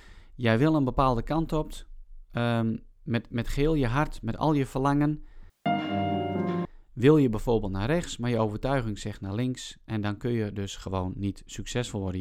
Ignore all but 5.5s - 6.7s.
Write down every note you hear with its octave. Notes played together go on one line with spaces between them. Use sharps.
D#3 F5
G2
F#3
F3